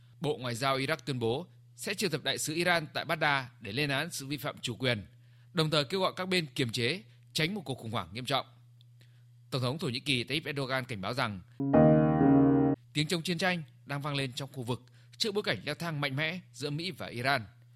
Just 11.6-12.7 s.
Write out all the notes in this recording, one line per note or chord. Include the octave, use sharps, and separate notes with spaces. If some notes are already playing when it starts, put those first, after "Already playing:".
Already playing: C#3
D#2 D#5
C#3